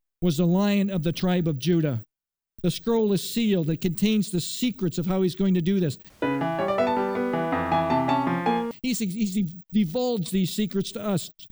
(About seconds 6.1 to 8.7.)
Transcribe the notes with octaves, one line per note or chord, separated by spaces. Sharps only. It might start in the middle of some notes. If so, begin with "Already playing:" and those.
C#3 B4
E3
G3 C#5
D5
B3 E5
A5
G3
B3
E3
F2
E3 G#5
C3 A5
C#4 A5
F3
A#3 G#5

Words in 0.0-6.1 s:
was the lion of the tribe of Judah. The scroll is sealed. It contains the secrets of how he's going to do this.